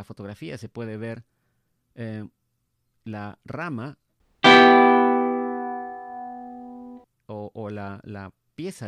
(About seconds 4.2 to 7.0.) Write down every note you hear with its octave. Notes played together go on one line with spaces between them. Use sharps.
B3 E4 G4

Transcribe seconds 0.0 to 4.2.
la fotografía se puede ver em, la rama